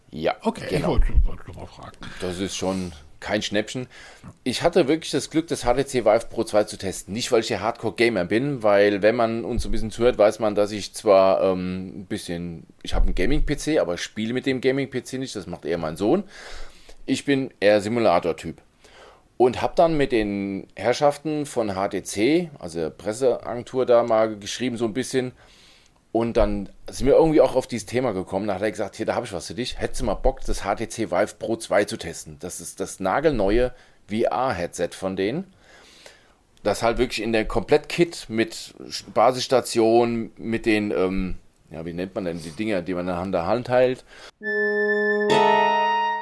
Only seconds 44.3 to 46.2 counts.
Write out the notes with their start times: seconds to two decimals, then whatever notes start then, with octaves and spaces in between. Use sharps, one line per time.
44.44 G#3 A6
45.30 A4 D#5 E5 F#5 A#5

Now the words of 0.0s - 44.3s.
Ja, Okay, ich genau. wollte wollte nur mal fragen. Das ist schon kein Schnäppchen. Ich hatte wirklich das Glück, das HTC Vive Pro 2 zu testen. Nicht, weil ich der Hardcore-Gamer bin, weil wenn man uns ein bisschen zuhört, weiß man, dass ich zwar ähm, ein bisschen, ich habe einen Gaming-PC, aber ich spiele mit dem Gaming-PC nicht, das macht eher mein Sohn. Ich bin eher Simulator-Typ. Und habe dann mit den Herrschaften von HTC, also der Presseagentur da mal geschrieben, so ein bisschen, und dann sind wir irgendwie auch auf dieses Thema gekommen. Da hat er gesagt, hier, da habe ich was für dich. Hättest du mal Bock, das HTC Vive Pro 2 zu testen? Das ist das nagelneue VR-Headset von denen. Das halt wirklich in der Komplett-Kit mit Basisstation, mit den, ähm, ja, wie nennt man denn die Dinger, die man an der Hand hält,